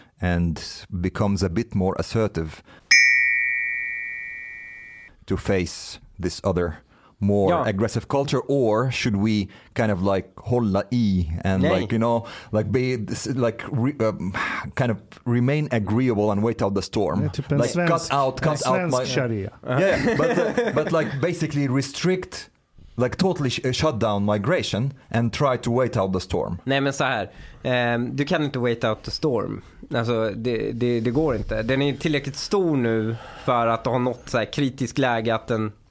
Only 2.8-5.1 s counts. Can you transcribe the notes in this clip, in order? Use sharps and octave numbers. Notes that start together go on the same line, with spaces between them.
A#6 B6 C#7 D7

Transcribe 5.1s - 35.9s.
to face this other more Ja. aggressive culture or should we kind of like hålla i and Nej. like you know like be like re, um, kind of remain agreeable and wait out the storm typ like svensk, cut out cut out my sharia. yeah but uh, but like basically restrict like totally sh- shut down migration and try to wait out the storm Nej men så här. ehm, du kan inte wait out the storm. Alltså det, det, det går inte. Den är tillräckligt stor nu för att ha nått så här kritisk läge att den